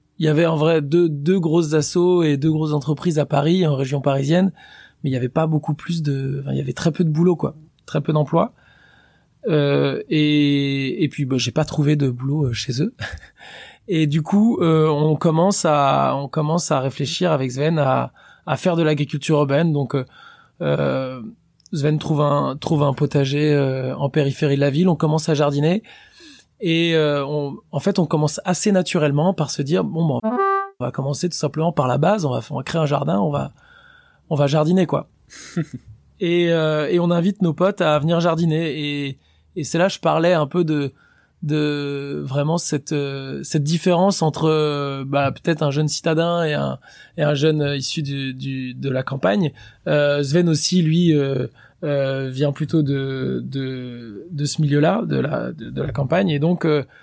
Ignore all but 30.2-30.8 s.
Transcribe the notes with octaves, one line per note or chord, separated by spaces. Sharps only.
A3
B3
G4